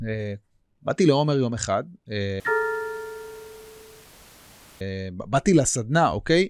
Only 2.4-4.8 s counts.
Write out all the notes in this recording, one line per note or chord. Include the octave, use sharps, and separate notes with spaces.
G#4 A4 A#5 F6 A6 A#6